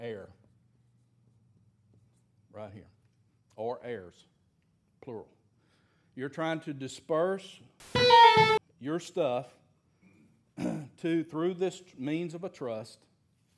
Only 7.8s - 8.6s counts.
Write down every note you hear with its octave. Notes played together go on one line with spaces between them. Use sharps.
B4
A#4
A4
A4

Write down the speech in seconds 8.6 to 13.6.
your stuff to through this means of a trust